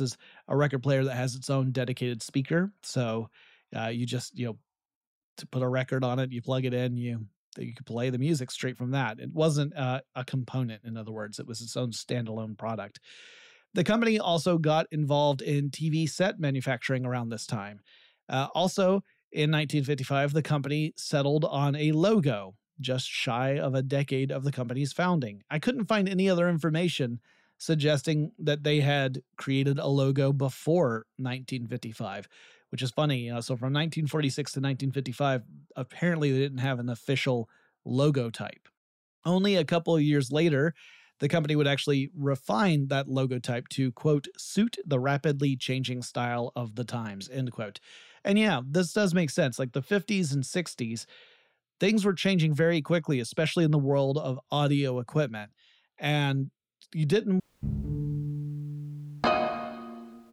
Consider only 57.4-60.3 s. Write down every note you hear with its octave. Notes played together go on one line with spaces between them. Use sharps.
G#1 C#2
D3
A#3 F4 F#4 D#5